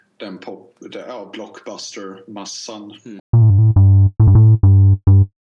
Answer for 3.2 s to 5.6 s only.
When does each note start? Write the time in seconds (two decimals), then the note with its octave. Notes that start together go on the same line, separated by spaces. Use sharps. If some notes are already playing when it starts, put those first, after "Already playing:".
3.33 A#2
3.41 A2
3.50 G2
3.58 A2
3.76 G2
4.20 A2
4.27 G2
4.35 A2
4.63 G2
5.07 G2